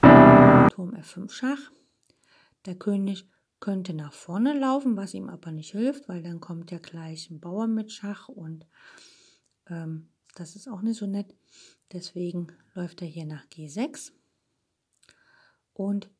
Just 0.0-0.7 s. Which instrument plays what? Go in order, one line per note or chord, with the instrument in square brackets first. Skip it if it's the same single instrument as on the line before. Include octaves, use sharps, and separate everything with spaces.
[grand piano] E1 E2 C3 G3 D4